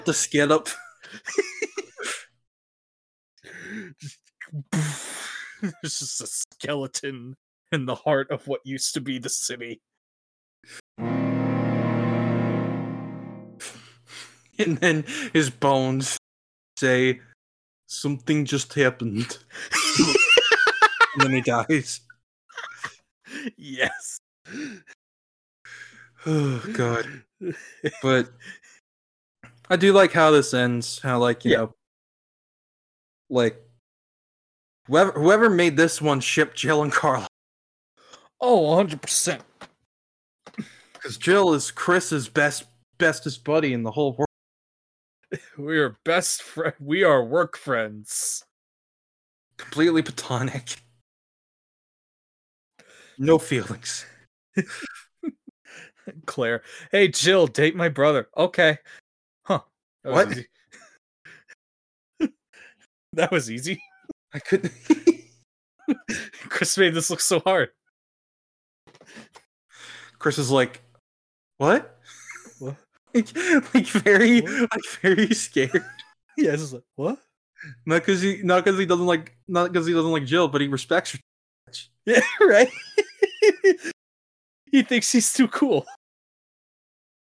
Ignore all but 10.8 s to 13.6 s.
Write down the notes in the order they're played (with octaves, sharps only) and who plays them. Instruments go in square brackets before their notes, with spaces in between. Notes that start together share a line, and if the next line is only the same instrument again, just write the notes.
[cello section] A#2 D#3 E3 G3 C4